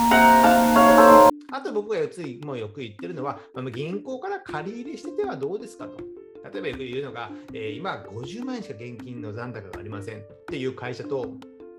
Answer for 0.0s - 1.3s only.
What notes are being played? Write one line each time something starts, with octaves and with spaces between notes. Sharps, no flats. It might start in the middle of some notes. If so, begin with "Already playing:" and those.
Already playing: A#3
C3 F#5 A#5
D#3 A#3 F5 A5
C3 C#5 F5
C#5
A4 C5
D#3 A#3